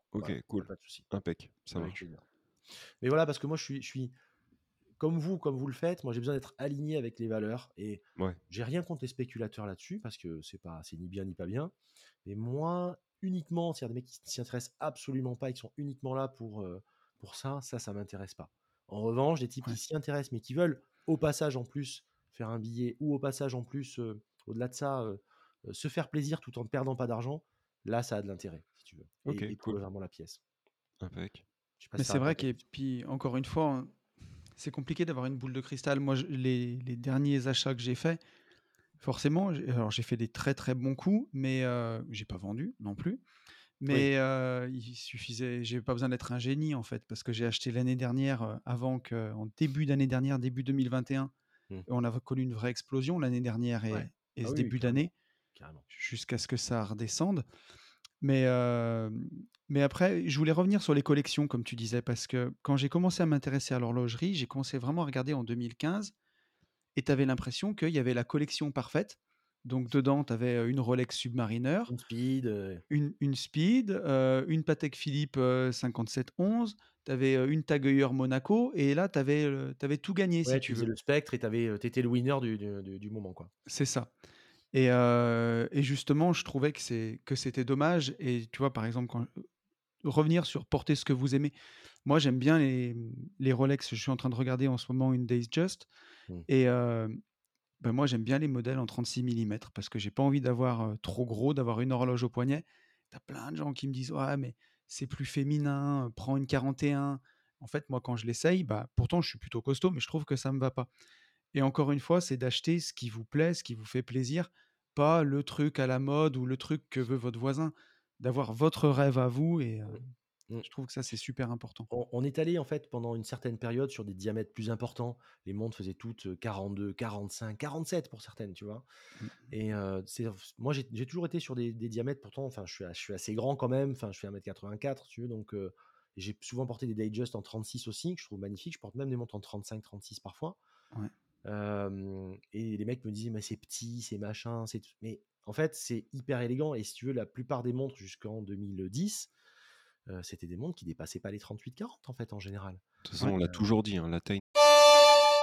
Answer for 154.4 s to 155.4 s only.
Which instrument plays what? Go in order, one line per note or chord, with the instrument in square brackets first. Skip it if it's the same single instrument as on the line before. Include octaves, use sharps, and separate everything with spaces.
[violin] D5 A5